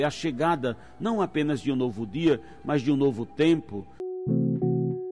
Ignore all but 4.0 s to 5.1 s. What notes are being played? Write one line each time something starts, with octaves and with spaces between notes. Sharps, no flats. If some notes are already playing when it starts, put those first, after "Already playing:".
Already playing: F#4
C3 E3 A3 C4
C3 E3 A3 C4 F#4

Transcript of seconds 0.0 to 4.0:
a chegada não apenas de um novo dia, mas de um novo tempo.